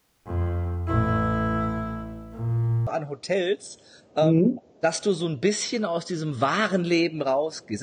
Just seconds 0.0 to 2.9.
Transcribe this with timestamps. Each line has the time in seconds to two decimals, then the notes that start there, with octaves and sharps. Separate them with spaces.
0.25 F2
0.87 A1 E4
2.32 A#2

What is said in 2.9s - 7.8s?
an Hotels, ähm, mhm dass du so ein bisschen aus diesem wahren Leben rausgehst,